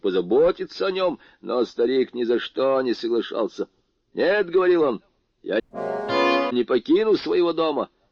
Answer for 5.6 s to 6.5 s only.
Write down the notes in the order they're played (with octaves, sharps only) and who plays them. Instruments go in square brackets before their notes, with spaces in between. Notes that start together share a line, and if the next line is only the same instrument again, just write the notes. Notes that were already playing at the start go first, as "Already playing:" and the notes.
[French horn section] C3 F#3 [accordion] G#3 A#3
[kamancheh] B3 [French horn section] C#4 C#5 [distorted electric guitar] F4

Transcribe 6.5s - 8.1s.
не покину своего дома».